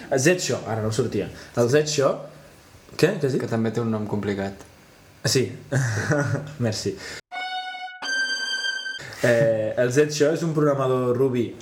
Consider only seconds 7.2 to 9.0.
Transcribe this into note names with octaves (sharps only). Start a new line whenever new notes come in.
F#5
G6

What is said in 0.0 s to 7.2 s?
Z-Show, ara no sortia. El Z-Show... Què? Què has dit? Que també té un nom complicat. Sí, merci.